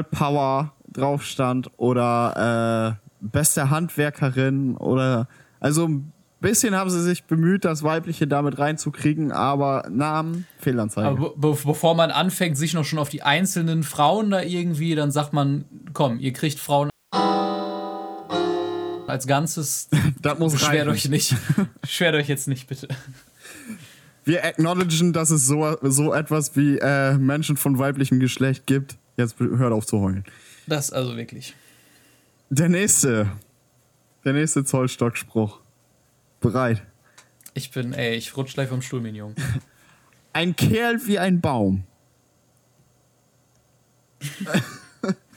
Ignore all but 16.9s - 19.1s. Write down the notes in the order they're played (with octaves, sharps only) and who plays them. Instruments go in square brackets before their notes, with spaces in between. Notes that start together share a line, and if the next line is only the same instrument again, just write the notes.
[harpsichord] G3 G#3 B3 C4 D#4 E4
G#2 F3 F4